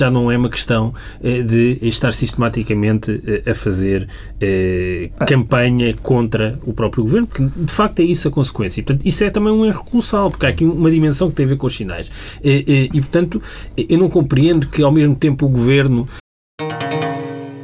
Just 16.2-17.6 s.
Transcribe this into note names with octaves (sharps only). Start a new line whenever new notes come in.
D#3
A#2
C#3
D#3
C#3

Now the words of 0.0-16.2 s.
já não é uma questão eh, de estar sistematicamente eh, a fazer eh, campanha contra o próprio governo, porque de facto é isso a consequência. E, portanto, isso é também um erro colossal, porque há aqui uma dimensão que tem a ver com os sinais. Eh, eh, e, portanto, eu não compreendo que ao mesmo tempo o governo